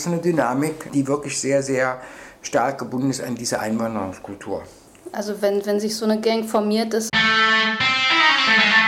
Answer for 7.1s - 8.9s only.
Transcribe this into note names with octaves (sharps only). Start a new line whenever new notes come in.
A3
C4
E4
D#4
C#4
C4
A3
G#3
A3